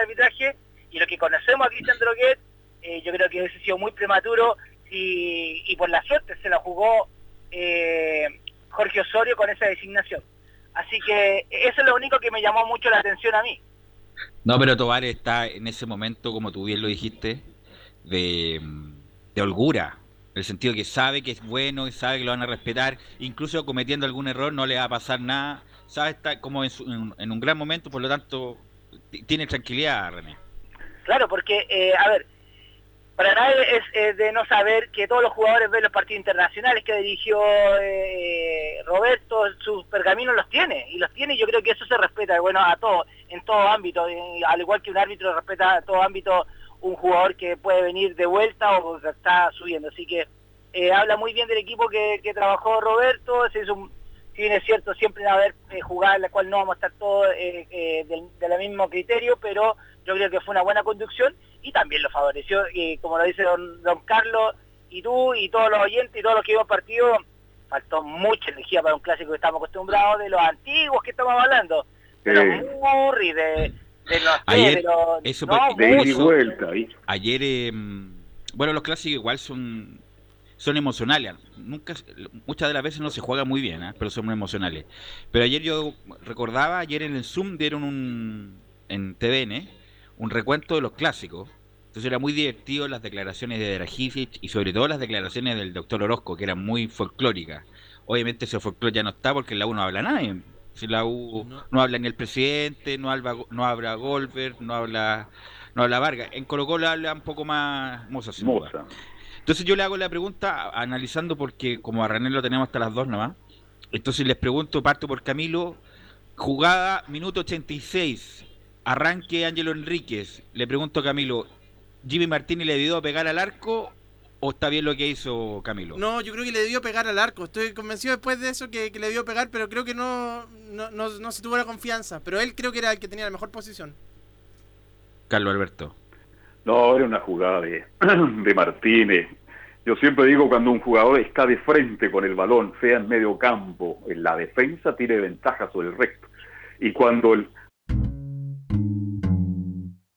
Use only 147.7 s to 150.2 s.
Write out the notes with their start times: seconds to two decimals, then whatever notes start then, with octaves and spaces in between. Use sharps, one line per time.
147.89 B1 G#2
148.04 C#3
148.70 G#2 D4
149.23 F#2 F3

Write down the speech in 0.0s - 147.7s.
arbitraje y los que conocemos a Cristian Droguet, eh, yo creo que hubiese sido muy prematuro y, y por la suerte se la jugó eh, Jorge Osorio con esa designación. Así que eso es lo único que me llamó mucho la atención a mí. No, pero Tobar está en ese momento, como tú bien lo dijiste, de, de holgura. En el sentido que sabe que es bueno y sabe que lo van a respetar. Incluso cometiendo algún error no le va a pasar nada. Sabe estar como en, en, un gran momento, por lo tanto, tiene tranquilidad, René. Claro, porque, eh, a ver, para nadie es de no saber que todos los jugadores ven los partidos internacionales que dirigió eh, Roberto, sus pergaminos los tiene, y los tiene y yo creo que eso se respeta, bueno, a todo, en todo ámbito, al igual que un árbitro respeta a todo ámbito un jugador que puede venir de vuelta o que está subiendo, así que eh, habla muy bien del equipo que, trabajó Roberto, si, es un, si bien es cierto siempre va a haber eh, jugadas en la cual no vamos a estar todos del, del mismo criterio, pero yo creo que fue una buena conducción y también lo favoreció, y como lo dice don, don Carlos, y tú, y todos los oyentes, y todos los que iban partido, faltó mucha energía para un clásico que estamos acostumbrados de los antiguos que estamos hablando, de los Murray, de, de los... Ayer, de los eso, no, de y vuelta. Ayer, eh, bueno, los clásicos igual son son emocionales. Nunca, muchas de las veces no se juega muy bien, ¿eh? pero son emocionales. Pero ayer yo recordaba, ayer en el Zoom dieron un, en TVN, un recuento de los clásicos. Entonces era muy divertido las declaraciones de Dragicic y sobre todo las declaraciones del doctor Orozco, que eran muy folclóricas. Obviamente ese folclore ya no está porque en la U no habla nadie. Si la U no, habla ni el presidente, no habla, no habla Goldberg, no habla, no habla Vargas. En Colo Colo habla un poco más Moza. Moza. Entonces yo le hago la pregunta analizando porque como a René lo tenemos hasta las dos nomás. Entonces les pregunto, parto por Camilo, jugada minuto 86, Arranque Ángelo Enríquez. Le pregunto a Camilo, ¿Jimmy Martínez le debió pegar al arco o está bien lo que hizo Camilo? No, yo creo que le debió pegar al arco. Estoy convencido después de eso que, le debió pegar, pero creo que no, no, no, se tuvo la confianza. Pero él creo que era el que tenía la mejor posición. Carlos Alberto. No, era una jugada de, de Martínez. Yo siempre digo cuando un jugador está de frente con el balón, sea en medio campo, en la defensa, tiene ventaja sobre el resto. Y cuando el,